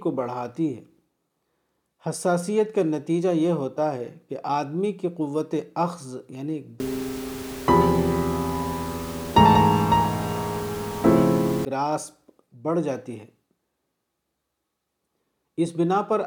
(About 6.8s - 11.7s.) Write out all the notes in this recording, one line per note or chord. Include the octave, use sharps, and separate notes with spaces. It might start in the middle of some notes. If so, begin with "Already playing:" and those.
Already playing: C3 G#3
E2 C3 F3 B5
G#2 E3 A3 A#5
A5
A#5
A#5
C#3 F3 A3 C4 E4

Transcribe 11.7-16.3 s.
گراس بڑھ جاتی ہے۔ اس بنا پر